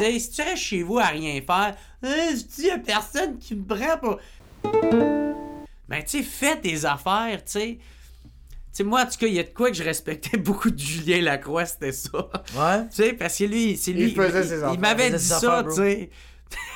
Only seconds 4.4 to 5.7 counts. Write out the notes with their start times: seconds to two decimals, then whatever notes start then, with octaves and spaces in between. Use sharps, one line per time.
4.64 G#4
4.73 A4
4.82 E4
4.91 A#3
5.00 D4